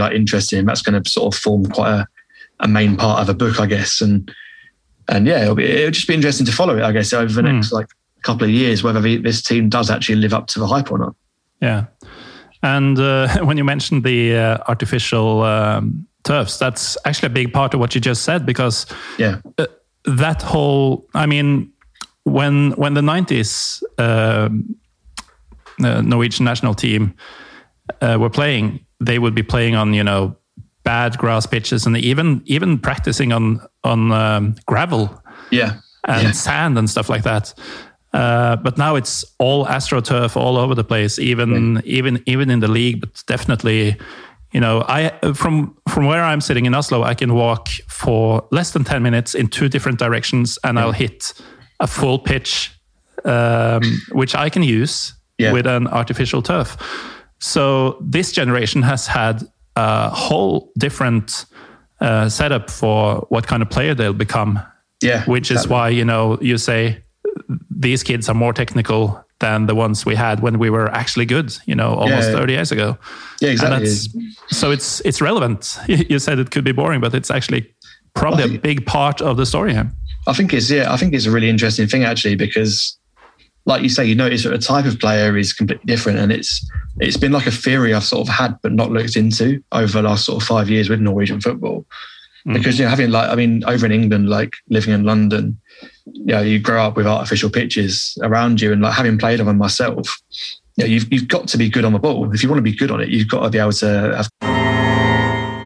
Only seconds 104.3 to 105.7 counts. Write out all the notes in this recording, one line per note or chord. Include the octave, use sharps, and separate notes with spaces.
E2 A2 C3 A#5 C6